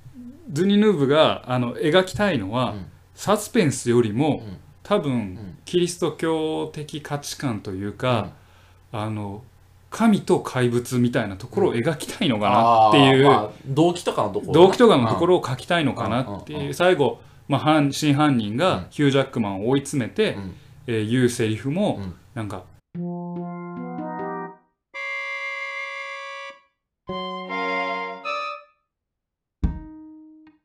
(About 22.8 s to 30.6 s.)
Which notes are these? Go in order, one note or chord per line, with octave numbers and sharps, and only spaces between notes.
F3
F4
B3
D#4
G4
C#5 B5 D6 C7
F#3 C6
C#4 A#4 F5 C6
D5 D#6 E6
D#4